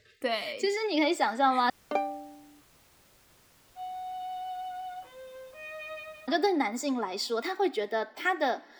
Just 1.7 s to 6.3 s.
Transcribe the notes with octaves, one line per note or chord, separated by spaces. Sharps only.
D4 G5
F#5
C5
D#5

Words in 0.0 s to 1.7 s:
对，其实你可以想象吗？